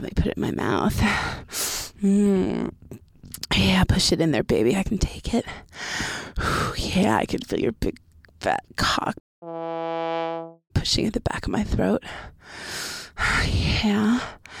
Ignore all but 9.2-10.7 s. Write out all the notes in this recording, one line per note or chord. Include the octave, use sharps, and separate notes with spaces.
E3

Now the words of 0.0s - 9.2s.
me put it in my mouth. Mm. Yeah, push it in there, baby. I can take it. Yeah, I can feel your big fat cock